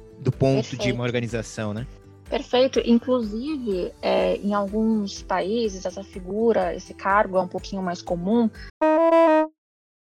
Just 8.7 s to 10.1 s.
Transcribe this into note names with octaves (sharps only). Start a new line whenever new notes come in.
D#4
E4
E4
D#4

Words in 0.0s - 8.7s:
do ponto Perfeito. de uma organização, né? Perfeito. Inclusive, é, em alguns países, essa figura, esse cargo é um pouquinho mais comum.